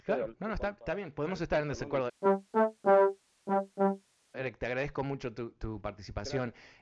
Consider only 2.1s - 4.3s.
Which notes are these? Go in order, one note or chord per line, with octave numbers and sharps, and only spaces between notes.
G3
A3
G3
G3
G3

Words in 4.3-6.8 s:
Eric, te agradezco mucho tu, tu participación.